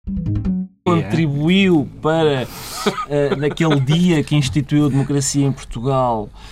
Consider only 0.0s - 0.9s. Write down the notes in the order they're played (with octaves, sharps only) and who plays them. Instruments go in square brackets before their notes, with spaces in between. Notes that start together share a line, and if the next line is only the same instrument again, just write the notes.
[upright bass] G3
E3
G#2
C4
F#3